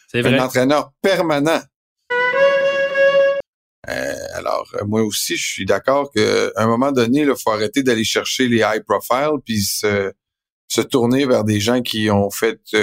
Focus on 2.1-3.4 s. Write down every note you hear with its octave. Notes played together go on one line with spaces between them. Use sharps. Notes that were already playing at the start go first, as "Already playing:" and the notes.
Already playing: B4
C#5
C#5
C#5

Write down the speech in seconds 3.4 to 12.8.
Euh, alors, moi aussi, je suis d'accord qu'à un moment donné, il faut arrêter d'aller chercher les high profile puis se, se tourner vers des gens qui ont fait